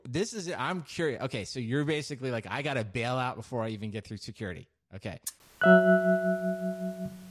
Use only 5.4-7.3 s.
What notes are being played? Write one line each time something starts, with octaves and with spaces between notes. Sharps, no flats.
F#3 E5 F#6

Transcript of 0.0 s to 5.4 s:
This is I'm curious. Okay, so you're basically like I got to bail out before I even get through security. Okay,